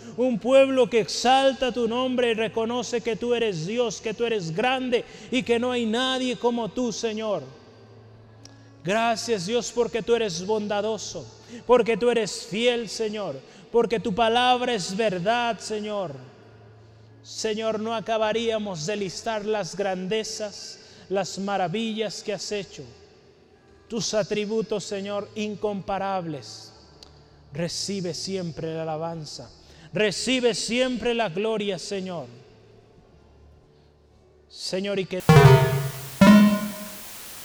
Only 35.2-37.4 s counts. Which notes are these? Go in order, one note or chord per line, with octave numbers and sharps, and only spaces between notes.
D#3
C#3
C3
G3
G#3